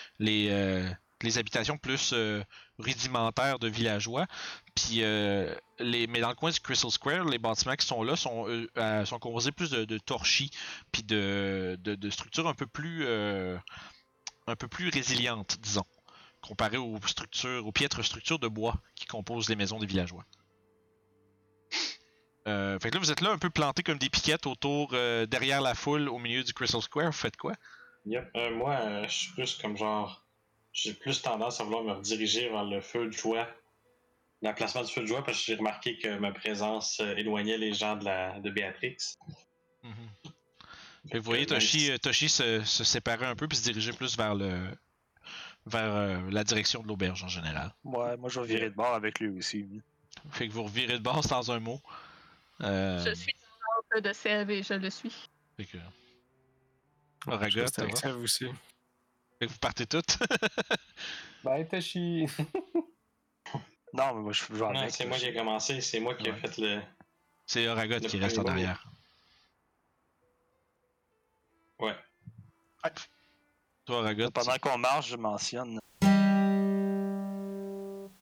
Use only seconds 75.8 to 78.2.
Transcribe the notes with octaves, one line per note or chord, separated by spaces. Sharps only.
G3 G4 D#5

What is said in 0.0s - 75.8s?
les les habitations plus euh, rudimentaires de villageois euh, les, mais dans le coin du Crystal Square, les bâtiments qui sont là sont, euh, composés plus de, torchis, puis de, structures un peu plus résilientes, disons, comparé aux structures, aux piètres structures de bois qui composent les maisons des villageois. Fait que vous êtes là un peu plantés comme des piquettes autour, derrière la foule, au milieu du Crystal Square. Vous faites quoi? Moi, je suis plus comme genre. J'ai plus tendance à vouloir me rediriger vers le feu de joie. L'emplacement du feu de joie, parce que j'ai remarqué que ma présence euh, éloignait les gens de, la, de Béatrix. Fait que vous voyez Toshi, euh, Toshi se, se séparer un peu puis se diriger plus vers le vers euh, la direction de l'auberge en général. Ouais, moi je vais virer de bord avec lui aussi. Fait que vous revirez de base dans un mot. Euh, Je suis de et je le suis. Fait que. Ça aussi. Vous partez toutes. Bye, Tashi. Non, mais moi je vais Non, avec. c'est moi qui ai commencé, c'est moi qui ai Ouais. fait le. C'est Oraga Le qui reste en arrière. Ouais. Toi, Oraga, Pendant qu'on marche, je mentionne.